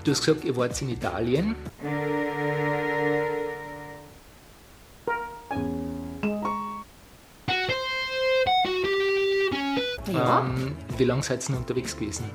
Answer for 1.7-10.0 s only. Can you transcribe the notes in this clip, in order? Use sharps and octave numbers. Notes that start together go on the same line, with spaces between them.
D3 A#4
A#4
E2 C#4 G#5
G#3 E7
A#5 C#6
F#4
C5
F#5
F#4
G4
C#4
B4